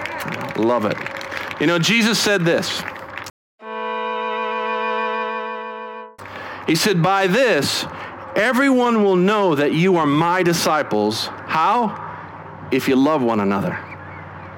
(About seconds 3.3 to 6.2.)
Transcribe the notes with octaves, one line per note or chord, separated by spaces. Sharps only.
A3 B4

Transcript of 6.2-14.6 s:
He said, By this, everyone will know that you are my disciples. How? If you love one another.